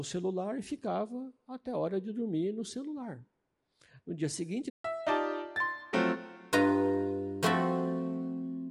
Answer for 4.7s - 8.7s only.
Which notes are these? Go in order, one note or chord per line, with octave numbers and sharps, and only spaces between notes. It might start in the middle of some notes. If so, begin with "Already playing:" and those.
E5
D#4 F4 G4 D5 A5
C6 A6
F3 F#3 A3 C4 F4
G2 F4 B4 D#5 A#5
F3 A3 C4 F#4 A4 B5